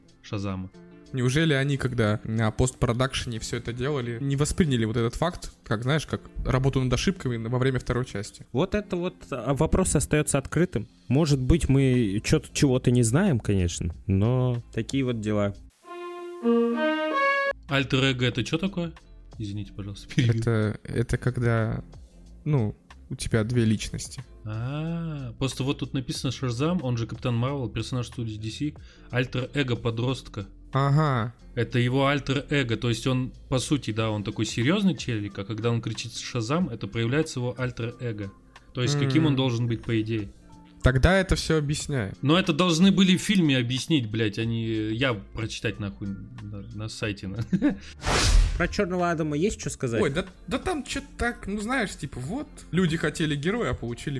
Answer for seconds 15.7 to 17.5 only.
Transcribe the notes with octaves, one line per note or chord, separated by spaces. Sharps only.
F4
A#3
D#4
C#5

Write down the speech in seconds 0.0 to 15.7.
Шазама. Неужели они, когда на постпродакшене все это делали, не восприняли вот этот факт, как, знаешь, как работу над ошибками во время второй части? Вот это вот а, вопрос остается открытым. Может быть, мы что-то чего-то не знаем, конечно, но такие вот дела.